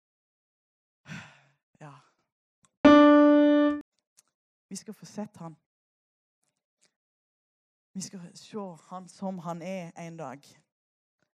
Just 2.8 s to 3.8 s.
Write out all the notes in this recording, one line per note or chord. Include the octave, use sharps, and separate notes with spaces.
D4